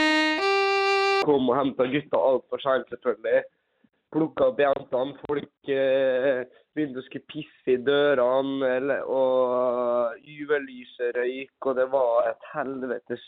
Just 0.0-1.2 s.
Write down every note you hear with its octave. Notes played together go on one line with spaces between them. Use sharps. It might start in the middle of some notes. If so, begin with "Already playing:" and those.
Already playing: D#4
G4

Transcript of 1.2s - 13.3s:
Kom og henta gutta altfor seint, selvfølgelig. Plukka opp jentene. Folk eh, begynte å skulle pisse i dørene, eller, og UV-lyset røyk, og det var et helvetes